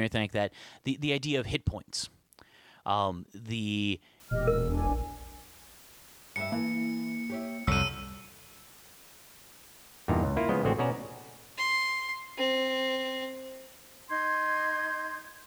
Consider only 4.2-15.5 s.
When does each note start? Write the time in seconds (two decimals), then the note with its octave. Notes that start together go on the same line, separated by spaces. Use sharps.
4.31 E1 A#2 G4 D#5 F6
4.47 A#4 E6
4.69 E2 D4 G#5
4.85 A#1
6.36 G2 G3 E5 C#7
6.52 E3 A#3
7.29 G4 C#5 E5
7.67 C2 F2 F#3 G3 A4 E6 D#7
10.08 E2 G2 A#2 D#4 A#5
10.24 C#2
10.37 A#3 E4 F4
10.49 C#3 F3 G#3 B3 D#5
10.63 A1 D3 G#3 C4 F#4
10.78 B2 C#4 F#4 D5 A#5
11.58 C6
12.37 C4
14.10 D#4 C6 G6 G#6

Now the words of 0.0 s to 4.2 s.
anything like that, the the idea of hit points. Um, the